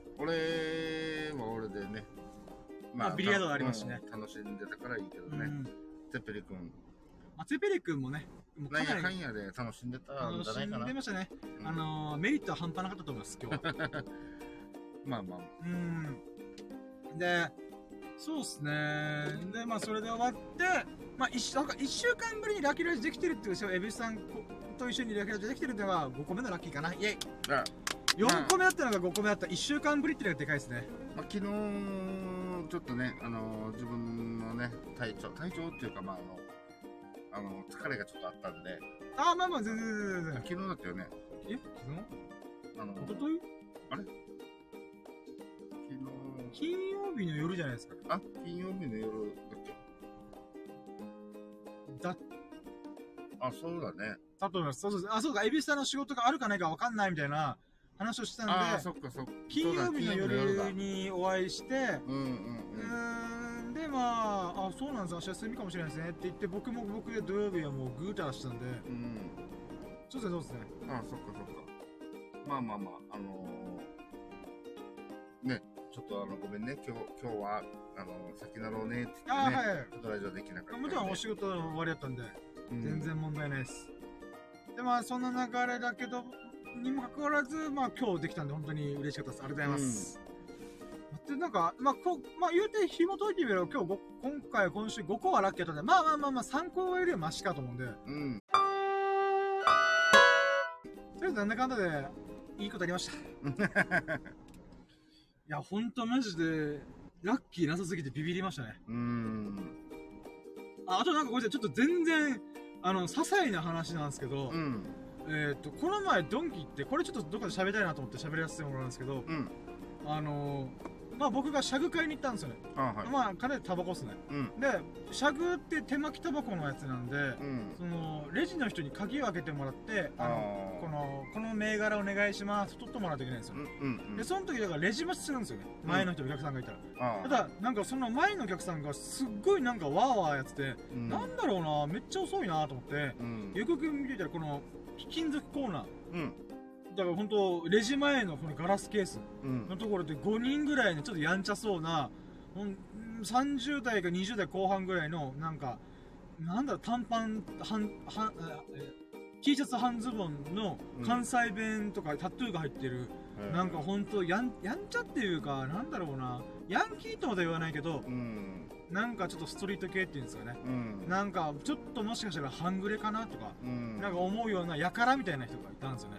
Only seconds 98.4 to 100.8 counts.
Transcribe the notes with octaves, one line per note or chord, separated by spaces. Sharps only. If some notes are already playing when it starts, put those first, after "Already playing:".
G4 D6
E5 D6 D#6 F#6
B4 C#5 C6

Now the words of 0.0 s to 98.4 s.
俺は俺でね。まあビリヤードがありますしねうん楽しんでたからいいけどね。うん。テッペリ君、まあ、ツェペリ君もね、もうかなりなんやで楽しんでたん楽しじゃないかな。んでましたね。うんあの、メリットは半端なかったと思います、今日は。まあまあ。うん。で、そうっすね。で、まあ、それで終わって、まあ、一週、なんか一週間ぶりにラッキーラジできてるっていうですよ。エビスさん と一緒にラッキーラジできてるっていうのが5個目のラッキーかな？イェイあ !4 個目だったのが5個目だった。一週間ぶりっていうのがでかいですね。まあ、昨日、ちょっとね、あの、自分のね、体調、体調っていうか、まあ、あの、あの、疲れがちょっとあったんで、ああ、まあまあ、全然全然全然。昨日だったよね。え？昨あの、日一昨日？昨日、金曜日の夜じゃないですか。あ、金曜日の夜だっけ？だ、あ、そうだね。だと思います。そうそう。あ、そうか、エビスさんの仕事があるかないかわかんないみたいな話をしてたんああ、で、そっかそっか。金曜日の夜だにお会いして、うんうんううん。ーん、で、まあ、あ、そうなんです、明日休みかもしれないですねって言って、僕も僕で土曜日はもうぐうたらしてたんで、うん。そうですね、そうですね。あそっかそっか。まあまあまあ、あのー、ね、ちょっとあの、ごめんね、今日、今日は、あの、先なろうねって言ってね、あ、はい。ちょっとラジオできなかった。もちろんお仕事の終わりだったんで、うん全然問題ないです。で、まあ、そんな流れだけど、にもかかわらず、まあ、今日できたんで、本当に嬉しかったです。ありがとうございます。で、なんか、まあ、こう、まあ、言うて紐解いてみれば、今日ご、今回、今週5個はラッキーだったんで、まあまあまあまあ、3個よりはマシかと思うんで、とうん。